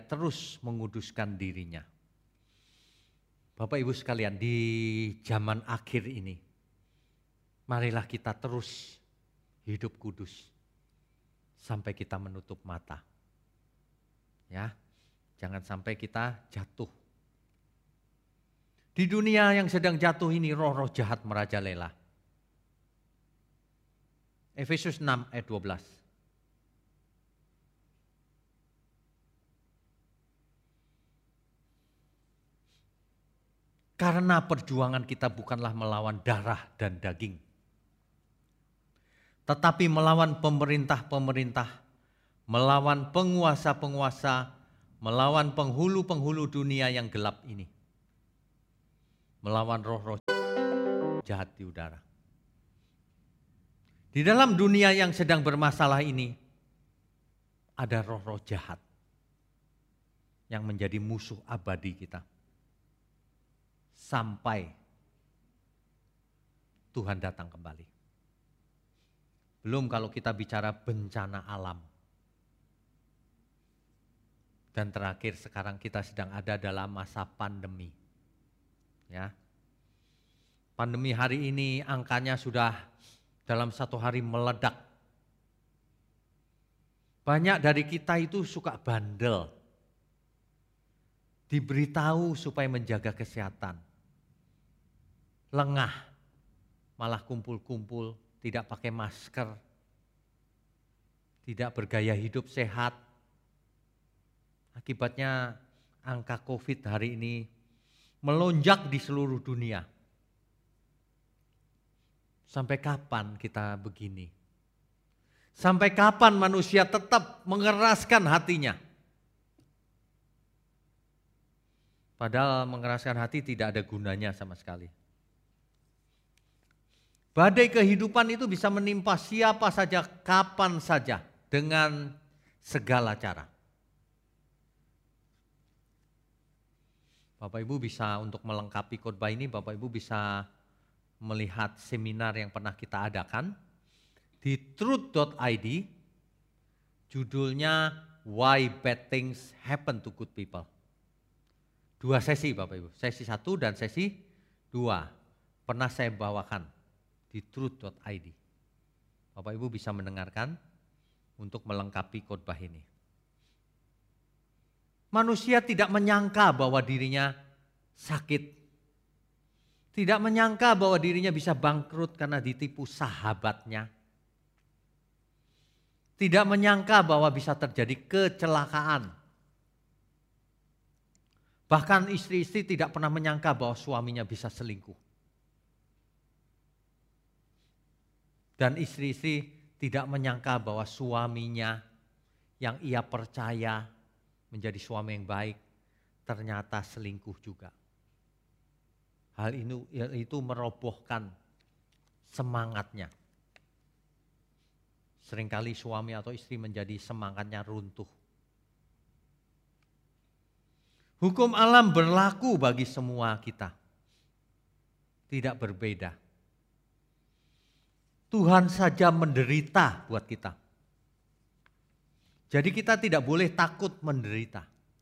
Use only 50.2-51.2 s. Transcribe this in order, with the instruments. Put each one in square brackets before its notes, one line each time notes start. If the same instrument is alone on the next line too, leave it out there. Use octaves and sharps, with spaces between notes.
[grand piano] G3 [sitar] B4
[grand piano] G3
C4
C4
G3
D#3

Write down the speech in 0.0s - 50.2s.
terus menguduskan dirinya. Bapak Ibu sekalian, di zaman akhir ini, marilah kita terus hidup kudus sampai kita menutup mata. Ya, jangan sampai kita jatuh. Di dunia yang sedang jatuh ini roh-roh jahat merajalela. Efesus 6 ayat 12. Karena perjuangan kita bukanlah melawan darah dan daging, tetapi melawan pemerintah-pemerintah, melawan penguasa-penguasa, melawan penghulu-penghulu dunia yang gelap ini. Melawan roh-roh